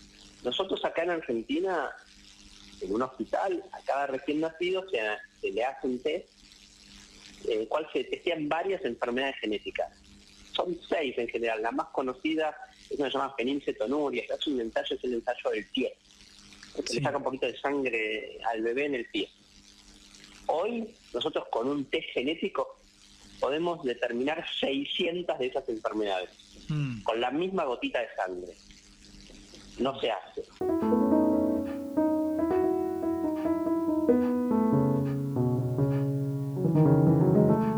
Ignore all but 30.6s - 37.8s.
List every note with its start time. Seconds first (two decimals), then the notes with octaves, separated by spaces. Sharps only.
30.61 F#4
30.69 E4
30.82 A3
30.91 B3
31.01 C#4
31.11 D#4
31.32 C#4
31.97 D#4
32.39 E4
32.51 F#4
32.64 E4
33.02 E4
33.24 D#4
33.45 E4
33.66 E4
33.88 D#4
34.09 B3
34.51 A3
34.72 C#3
35.36 B2
35.58 B2
35.78 C#3
36.56 F#3
36.64 E3
36.75 D#3
36.85 C#3
37.07 E3
37.21 F#3
37.35 G#3
37.49 A3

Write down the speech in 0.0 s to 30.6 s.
Nosotros acá en Argentina, en un hospital, a cada recién nacido se, le hace un test, en el cual se testean varias enfermedades genéticas. Son seis en general. La más conocida es una llamada fenilcetonuria, es un ensayo, es el ensayo del pie. Se le saca un poquito de sangre al bebé en el pie. Hoy nosotros con un test genético podemos determinar 600 de esas enfermedades, mm. con la misma gotita de sangre. No se hace.